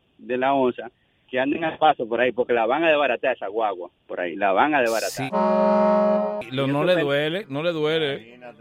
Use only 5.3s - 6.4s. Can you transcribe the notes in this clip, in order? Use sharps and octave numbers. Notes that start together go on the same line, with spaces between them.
F#3 G#3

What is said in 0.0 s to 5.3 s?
de la onza que anden al paso por ahí porque la van a desbaratar esa guagua por ahí, la van a desbaratar.